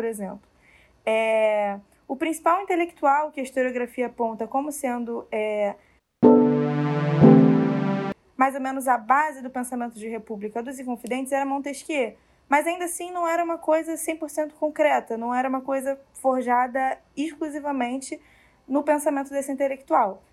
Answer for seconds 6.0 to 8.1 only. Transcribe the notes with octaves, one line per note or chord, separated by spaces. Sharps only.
D3 B3 D4 A4 C5
E3
E3 G3 A3 C4 G4 B4